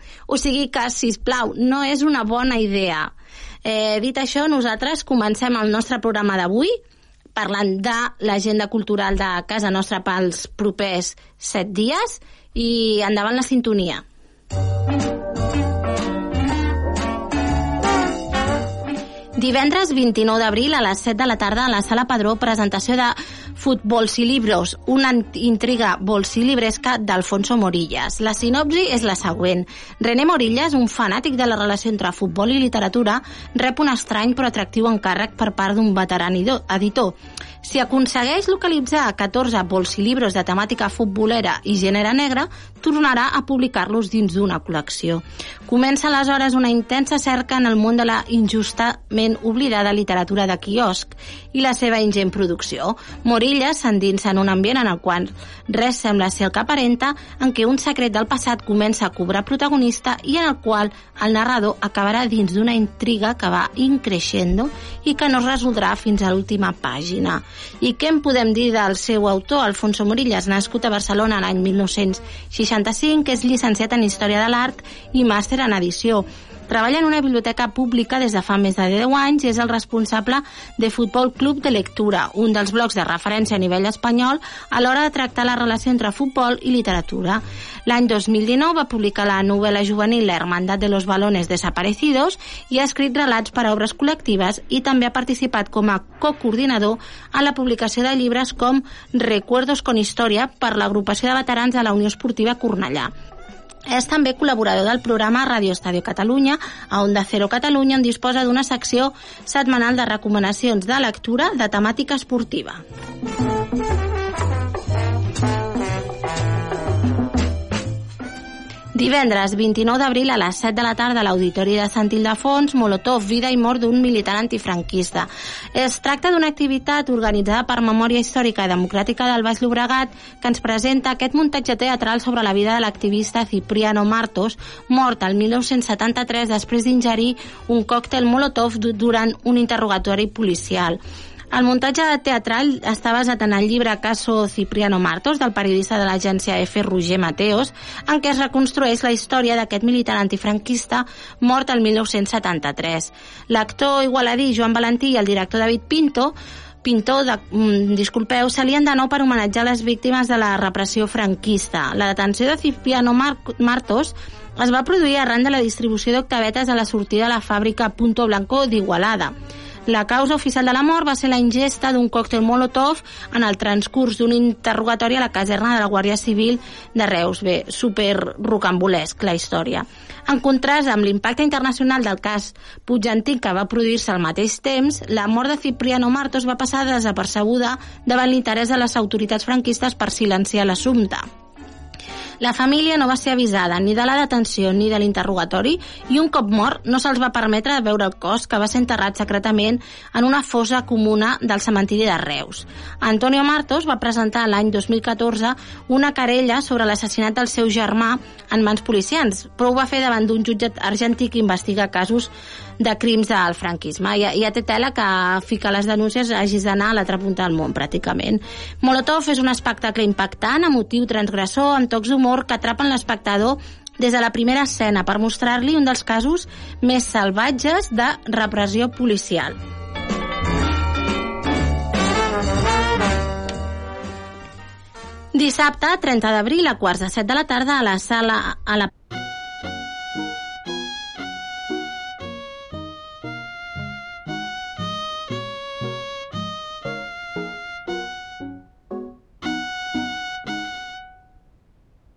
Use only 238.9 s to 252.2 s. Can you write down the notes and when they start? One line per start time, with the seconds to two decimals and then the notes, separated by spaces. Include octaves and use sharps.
239.11 A#2 F#3 B3 F#5
239.63 F2 D#3 F#3 A#3 C#4 F#5
240.15 G#2 D#3 G#3 D#4 A#4
240.66 F3 B3 F4 B4 G#5
241.18 F#2 C#3 F#3 F#5
241.69 D#3 A#3 D#4 F#4
242.20 F#2 F3 A#3 C#5
242.72 F2 D#3 G#3 D#4 D#5
243.24 B2 A#3 D#4 F5
243.76 F2 C#3 G#3
244.27 D#3 G#3 D#4 F#4 F#5
244.78 G#2 F3 G#3 D#5
245.30 A#2 G#3 B3 F#4 C#5
245.81 B2 G#3 B3 F#4 A#4
246.33 G#2 F3 G#3 D#5
246.84 C#3 G#3 D#4 A#4 C#5 F5
247.36 F3 A#3 D#4 G#4
247.88 F#3 B3 F4 A#4 F#5
248.40 G#2 F#3 C#4
248.91 G#3 B3 F#4 C#5
249.42 F2 F3 B3 D#4 F#5
249.94 F2 C#3 F#3 B3 D#4
250.46 C#3 G#3 D#4 F#5